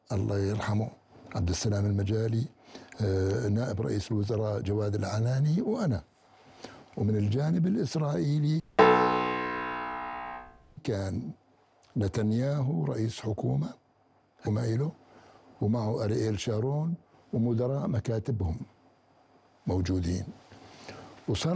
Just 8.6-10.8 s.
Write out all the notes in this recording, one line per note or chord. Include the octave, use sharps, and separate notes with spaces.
B1 A4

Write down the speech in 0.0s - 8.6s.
الله يرحمه عبد السلام المجالي آه، نائب رئيس الوزراء جواد العناني وأنا. ومن الجانب الإسرائيلي